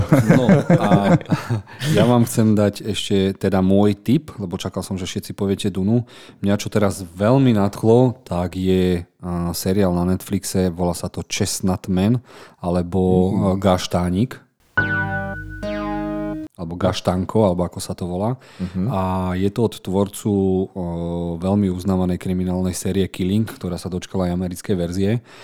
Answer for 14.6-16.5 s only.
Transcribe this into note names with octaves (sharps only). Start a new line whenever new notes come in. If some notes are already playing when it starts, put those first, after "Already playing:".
G1 D#3 G3 F#6
G#3 D#4